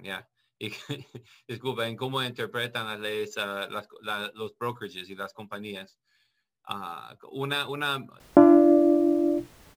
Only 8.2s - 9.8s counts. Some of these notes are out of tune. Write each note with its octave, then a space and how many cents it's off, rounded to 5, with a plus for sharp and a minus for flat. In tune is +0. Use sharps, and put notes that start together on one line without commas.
D4 +0 F4 -45 D5 +0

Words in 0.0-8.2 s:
ya. Y disculpen, cómo interpretan las leyes, uh, los brokerages y las compañías. Ah, una, una